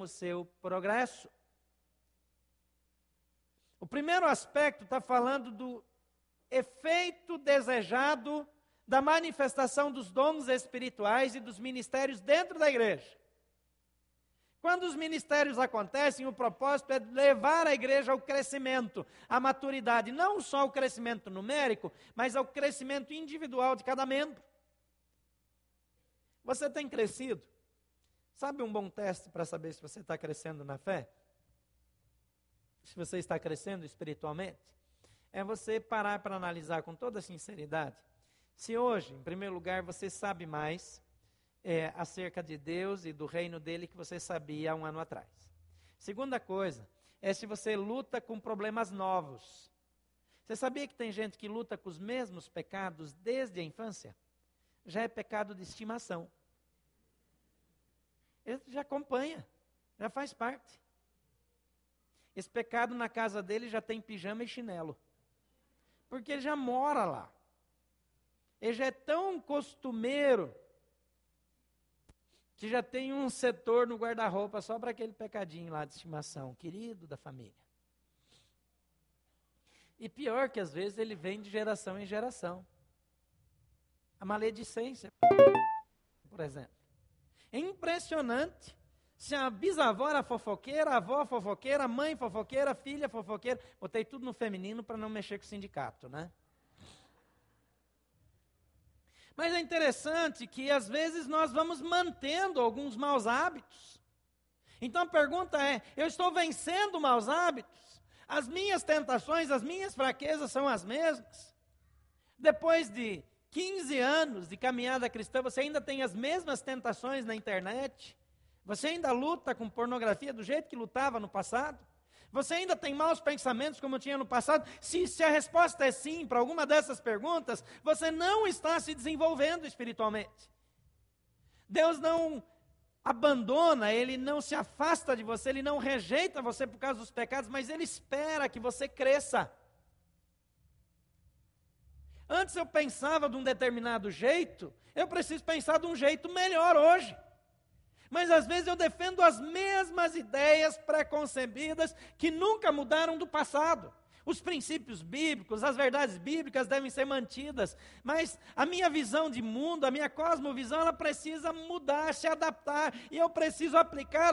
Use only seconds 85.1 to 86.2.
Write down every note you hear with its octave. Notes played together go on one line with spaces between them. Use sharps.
F5
G4
C#5
G4
A5